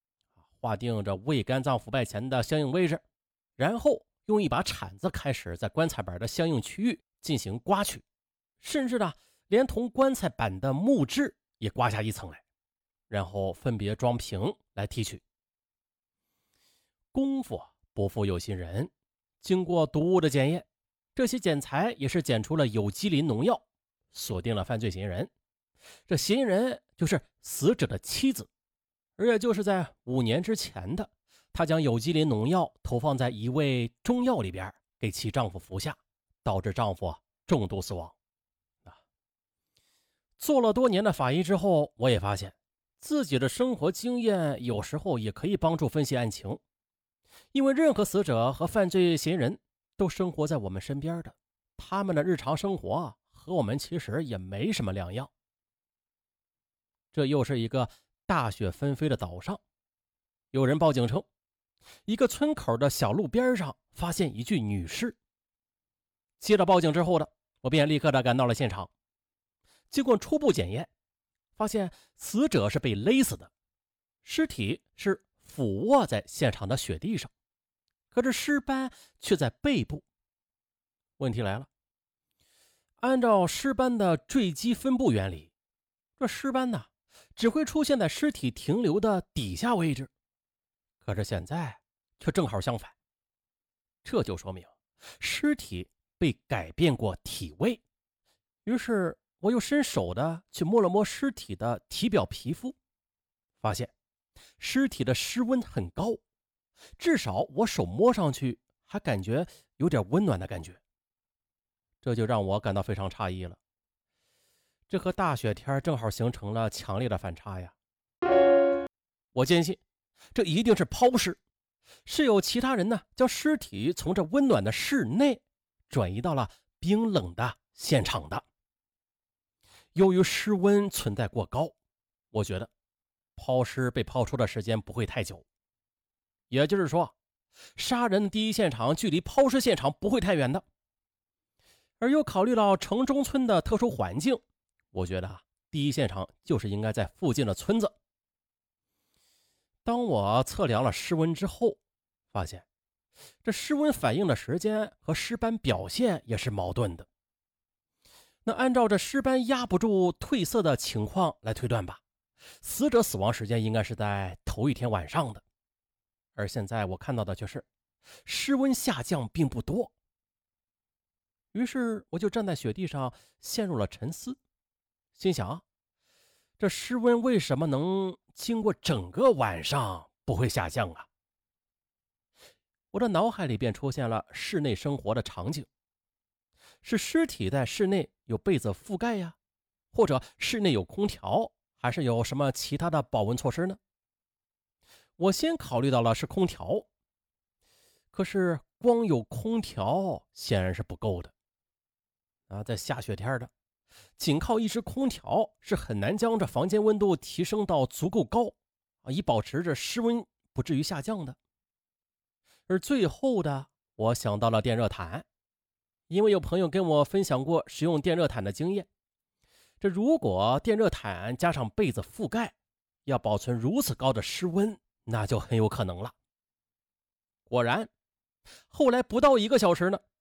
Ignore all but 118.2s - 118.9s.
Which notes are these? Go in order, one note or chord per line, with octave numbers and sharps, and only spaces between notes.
C#4 F4 F#4 C#5